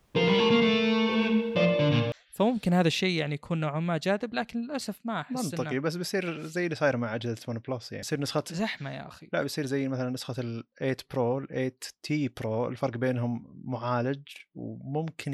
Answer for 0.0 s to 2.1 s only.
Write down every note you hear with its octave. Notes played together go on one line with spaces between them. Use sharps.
F3 A#4
G3
A3
A#3
A3
A#4
F3 D5
D3
A#2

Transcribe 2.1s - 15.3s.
فممكن هذا الشيء يعني يكون نوعا ما جاذب لكن للأسف ما أحس منطقي بس بيصير زي اللي صاير مع اجهزه OnePlus يعني. يصير نسخة زحمة يا أخي. لا بيصير زي مثلا نسخة ال 8 Pro ال 8T Pro الفرق بينهم معالج وممكن